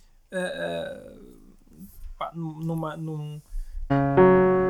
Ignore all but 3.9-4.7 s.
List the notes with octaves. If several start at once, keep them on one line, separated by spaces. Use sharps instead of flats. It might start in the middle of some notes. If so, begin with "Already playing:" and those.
Already playing: C#3
F#3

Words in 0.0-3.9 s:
ah, ah, pá, numa, num,